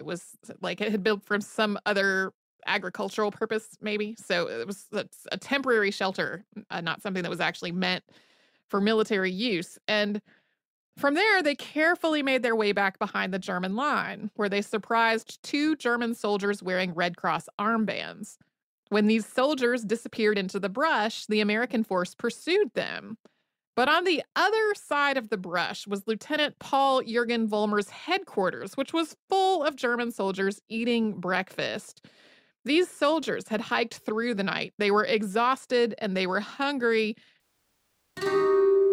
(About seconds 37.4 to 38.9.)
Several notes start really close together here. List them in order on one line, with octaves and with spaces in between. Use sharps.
F#4 G4 D#4